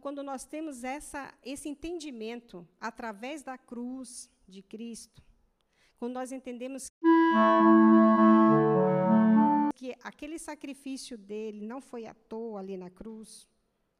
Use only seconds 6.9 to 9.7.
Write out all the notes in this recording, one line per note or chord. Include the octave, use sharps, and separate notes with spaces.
E4
A3
A3
E4
A3
D3
F#3
A3
D4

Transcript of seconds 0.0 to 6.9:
quando nós temos essa, esse entendimento através da cruz de Cristo, quando nós entendemos